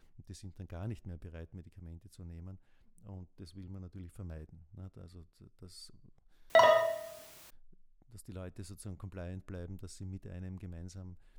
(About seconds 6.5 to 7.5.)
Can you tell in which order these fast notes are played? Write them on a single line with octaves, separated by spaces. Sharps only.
E5 B5 D#5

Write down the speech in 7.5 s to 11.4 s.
dass die Leute sozusagen compliant bleiben, dass sie mit einem gemeinsam